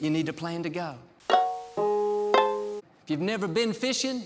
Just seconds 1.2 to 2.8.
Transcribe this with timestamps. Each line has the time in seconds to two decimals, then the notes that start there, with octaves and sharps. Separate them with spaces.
1.30 A#4 C#5 F#5
1.77 G#3
2.34 C5 A5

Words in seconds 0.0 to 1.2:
you need to plan to go.